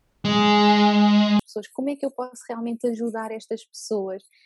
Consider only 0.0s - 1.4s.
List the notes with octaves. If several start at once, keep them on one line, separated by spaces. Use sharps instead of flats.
G#3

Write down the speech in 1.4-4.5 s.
pessoas? Como é que eu posso realmente ajudar estas pessoas?